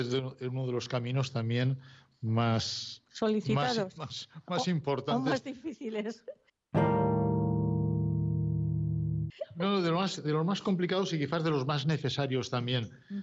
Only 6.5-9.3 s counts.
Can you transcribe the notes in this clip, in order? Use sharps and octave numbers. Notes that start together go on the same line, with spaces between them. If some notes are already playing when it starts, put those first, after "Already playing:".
D#2 A2 G3 A#3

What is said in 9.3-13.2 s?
No, de los más, de los más complicados y quizás de los más necesarios también.